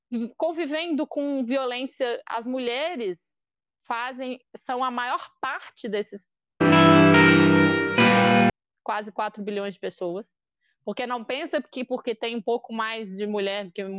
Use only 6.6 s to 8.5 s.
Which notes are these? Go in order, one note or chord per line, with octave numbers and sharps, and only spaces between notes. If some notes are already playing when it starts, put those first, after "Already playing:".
Already playing: G2 E3 G3
E4
A#4
A#2 G3 B4